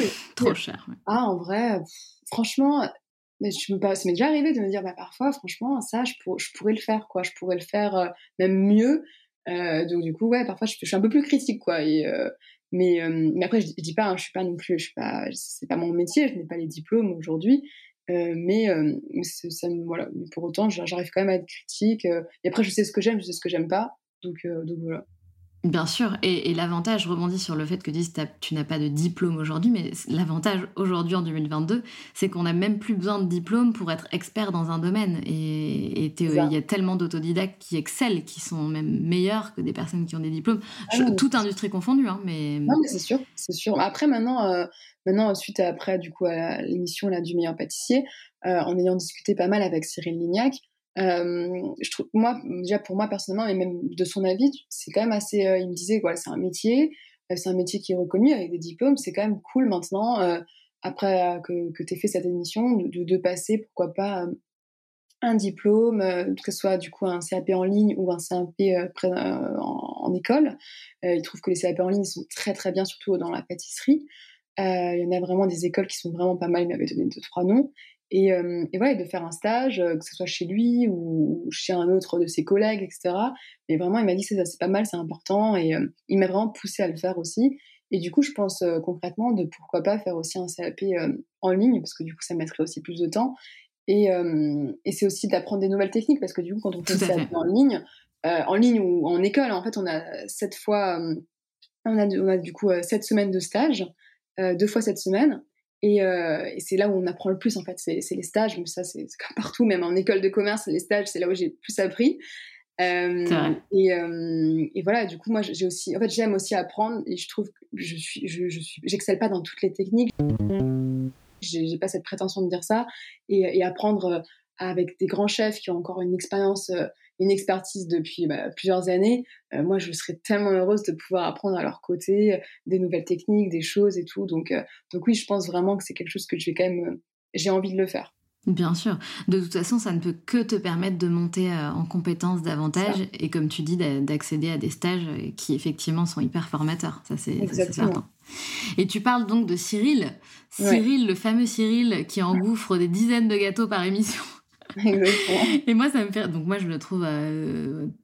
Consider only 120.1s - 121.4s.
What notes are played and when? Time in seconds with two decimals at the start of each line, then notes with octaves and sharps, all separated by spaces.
120.19 D3
120.29 A2
120.39 G#2
120.50 G3
120.60 C3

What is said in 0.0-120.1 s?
Et, Trop cher. Ah, en vrai, franchement, mais je me pas, ça m'est déjà arrivé de me dire, bah parfois, franchement, ça, je, je pourrais le faire, quoi. Je pourrais le faire euh, même mieux. donc du coup, ouais, parfois, je, suis un peu plus critique, quoi. Et, mais, mais après, je, je dis pas, hein, je suis pas non plus, je suis pas, c'est pas mon métier, je n'ai pas les diplômes aujourd'hui. Euh, mais, euh, ça, voilà. pour autant, j'arrive quand même à être critique. Euh, et après, je sais ce que j'aime, je sais ce que j'aime pas. Donc, donc voilà. Bien sûr, et, l'avantage, je rebondis sur le fait que tu n'as pas de diplôme aujourd'hui, mais l'avantage aujourd'hui en 2022, c'est qu'on n'a même plus besoin de diplôme pour être expert dans un domaine. Et il y a tellement d'autodidactes qui excellent, qui sont même meilleurs que des personnes qui ont des diplômes, ah toute industrie confondue. Hein, mais... Non, mais c'est sûr, c'est sûr. Après, maintenant, euh, maintenant suite à, après du coup à l'émission du meilleur pâtissier, euh, en ayant discuté pas mal avec Cyril Lignac, euh, je trouve, moi, déjà pour moi personnellement, et même de son avis, c'est quand même assez. Euh, il me disait, voilà, c'est un métier, euh, c'est un métier qui est reconnu avec des diplômes, c'est quand même cool maintenant, après que, que tu aies fait cette émission, de, passer, pourquoi pas, un diplôme, que ce soit du coup un CAP en ligne ou un CAP en, en, école. il trouve que les CAP en ligne sont très très bien, surtout dans la pâtisserie. il y en a vraiment des écoles qui sont vraiment pas mal, il m'avait donné deux, trois noms. Et, euh, et, voilà, de faire un stage, euh, que ce soit chez lui ou chez un autre de ses collègues, etc. Mais vraiment, il m'a dit que c'est pas mal, c'est important. Et euh, il m'a vraiment poussé à le faire aussi. Et du coup, je pense concrètement de pourquoi pas faire aussi un CAP en ligne, parce que du coup, ça mettrait aussi plus de temps. Et, et c'est aussi d'apprendre des nouvelles techniques, parce que du coup, quand on fait un CAP en ligne, en ligne ou en école, en fait, on a sept fois, on, a, on a du coup sept semaines de stage, deux fois cette semaine. Euh, et, c'est là où on apprend le plus, en fait, c'est les stages. Mais ça, c'est comme partout, même en école de commerce, les stages, c'est là où j'ai le plus appris. Euh, et, euh, et, voilà, du coup, moi, j'ai aussi, en fait, j'aime aussi apprendre et je trouve que je suis, je, je suis, j'excelle pas dans toutes les techniques,